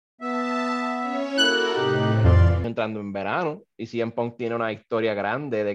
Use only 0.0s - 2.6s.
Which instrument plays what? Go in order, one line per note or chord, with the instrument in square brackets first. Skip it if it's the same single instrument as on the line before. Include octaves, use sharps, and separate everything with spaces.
[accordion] B3 E5 [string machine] A5
[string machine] C#4 C#5
[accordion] A#3 E4 [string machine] F#4 A4 A#4 [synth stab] F#6
[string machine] A2 C3 [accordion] D#4 G4
[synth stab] F2 [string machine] E3 [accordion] D5 F5 C6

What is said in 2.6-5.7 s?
entrando en verano y CM Punk tiene una historia grande de